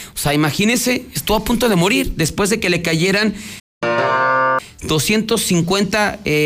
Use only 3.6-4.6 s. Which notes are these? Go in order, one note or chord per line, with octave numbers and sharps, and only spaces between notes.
A#2
C3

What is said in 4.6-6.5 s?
250